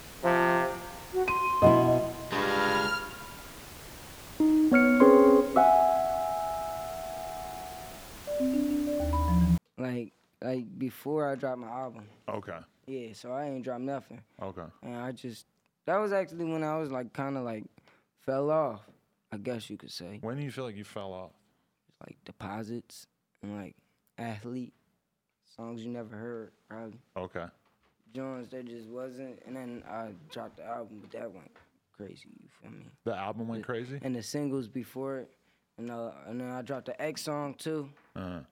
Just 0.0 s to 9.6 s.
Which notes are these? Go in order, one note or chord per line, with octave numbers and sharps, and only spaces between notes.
C3 F3
F#4
C6 D#7
B2 B3 E4 D#5
G2 G#3 F4 B5 F6
D#4
B3 C#5 F6 C#7
C4 C#4 G#4 B4 C#5 C6
E5 F#5 G#5
D5
C4
D4
D4
D5
D#2
B5
F3
E3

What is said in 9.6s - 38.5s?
Like like before I dropped my album. Okay. Yeah, so I ain't dropped nothing. Okay. And I just that was actually when I was like kinda like fell off, I guess you could say. When do you feel like you fell off? Like deposits and like athlete. Songs you never heard, probably. Okay. Jones that just wasn't and then I dropped the album, but that went crazy, you feel me? The album went crazy? And the singles before it. And uh, and then I dropped the X song too Uh,